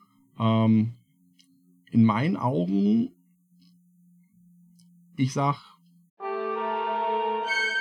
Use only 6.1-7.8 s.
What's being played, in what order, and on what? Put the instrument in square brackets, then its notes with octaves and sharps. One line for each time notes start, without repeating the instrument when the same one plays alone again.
[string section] A3 [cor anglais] G4
[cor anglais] A#4
[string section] G6 C#7